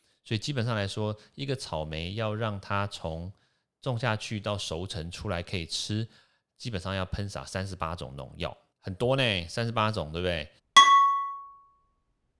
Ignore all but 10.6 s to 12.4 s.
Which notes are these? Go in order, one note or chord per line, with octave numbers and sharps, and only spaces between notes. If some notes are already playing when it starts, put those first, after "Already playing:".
C#6 B6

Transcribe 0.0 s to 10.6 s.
所以基本上来说，一个草莓要让它从种下去到熟成出来可以吃，基本上要喷洒三十八种农药，很多呢，三十八种，对不对？